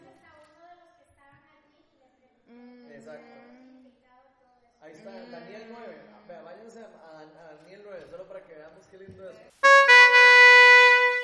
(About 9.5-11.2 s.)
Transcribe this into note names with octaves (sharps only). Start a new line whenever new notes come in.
C#5
B4
B4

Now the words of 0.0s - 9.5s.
entonces a uno de los que estaban allí y le pregunté Mm, Exacto. Ahí está, Daniel 9. Vea, váyanse a, a- a Daniel 9, solo para que veamos qué lindo es.